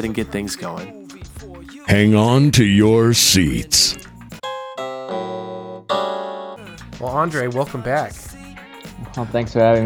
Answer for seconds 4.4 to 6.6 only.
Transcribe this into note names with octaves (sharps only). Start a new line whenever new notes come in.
C5 G#5
C3 E5
F#2 A2
G3 A3 C#4 D4 F#4 G#4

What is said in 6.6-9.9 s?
Well, Andre, welcome back. Well, thanks for having